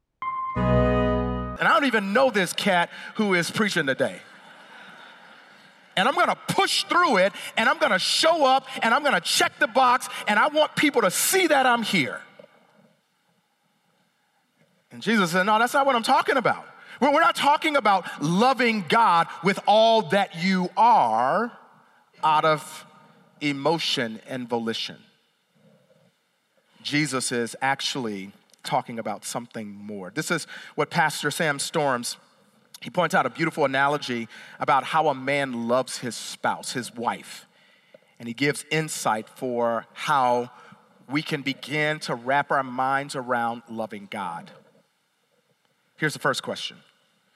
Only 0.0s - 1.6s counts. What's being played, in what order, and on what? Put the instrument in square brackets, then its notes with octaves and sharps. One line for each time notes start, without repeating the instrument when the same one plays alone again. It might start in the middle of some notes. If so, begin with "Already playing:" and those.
[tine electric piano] C6
[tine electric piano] B1 [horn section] B3 G#4 D#5